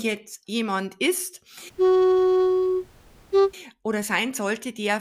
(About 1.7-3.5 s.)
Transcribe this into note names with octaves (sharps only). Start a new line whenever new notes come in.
F#4
G4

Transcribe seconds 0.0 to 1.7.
jetzt jemand ist